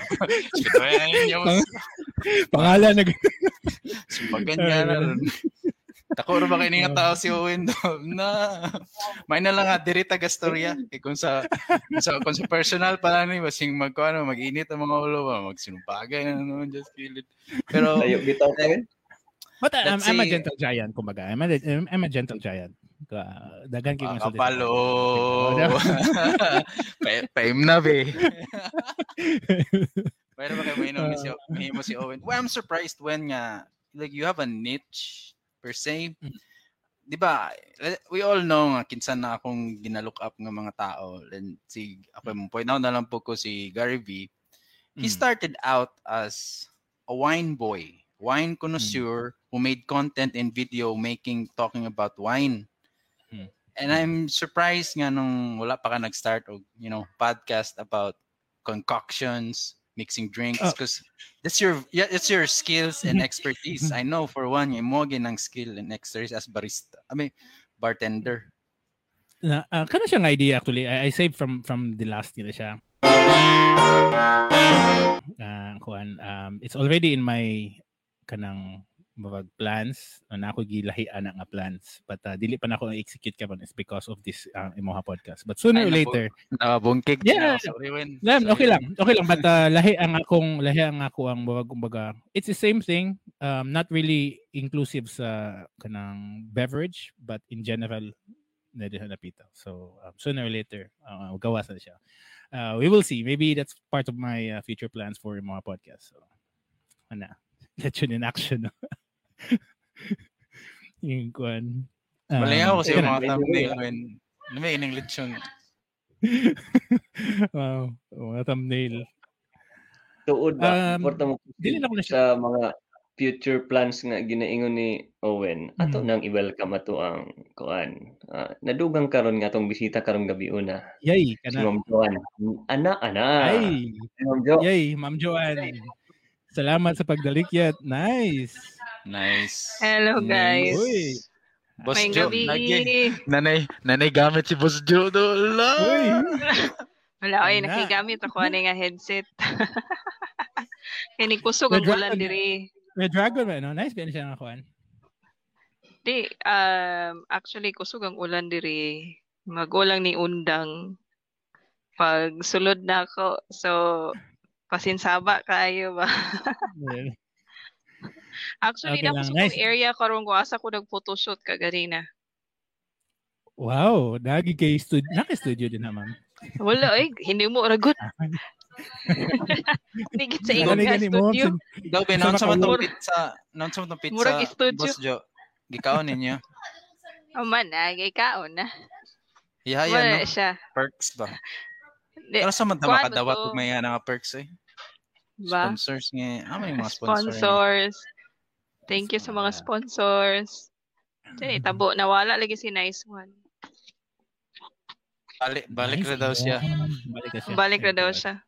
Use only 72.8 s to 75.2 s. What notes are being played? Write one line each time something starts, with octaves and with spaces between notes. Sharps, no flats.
C3 F4 A4
D#3 F4
D#2 A#4
A#2
D#3 D4 D#4
F2 A#3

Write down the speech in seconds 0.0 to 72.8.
Respetuan niyo. pangalan nag Sumpagan nga na ron. Tako ro ba kay nga tao si Owen do? Na. May na lang diri taga storya. Kay kung sa kung sa, kung sa personal pa lang ni basing magkuano mag-init ang mga ulo ba magsinumpagay na naman just kill it. Pero Tayo bitaw ka. But uh, I'm, Let's I'm a say- gentle giant, kumbaga. I'm a, I'm a gentle giant. Ka, dagan kayo Ah, kapalo. Pa- Paim na be. Pero ba kayo mainom ni si mahimo si Owen? Well, I'm surprised when nga like you have a niche per se. Di ba? We all know nga kinsan na akong ginalook up ng mga tao. And si ako mo point out na lang po ko si Gary V. He Mm. started out as a wine boy, wine connoisseur who made content and video making talking about wine. Mm. And I'm surprised nga nung wala pa ka nag-start og, you know, podcast about concoctions, mixing drinks Oh. because that's your yeah, it's your skills and expertise. I know for one, yung mo ng skill and expertise as barista. I mean, bartender. na uh, kana siyang idea actually I, I saved from from the last nila siya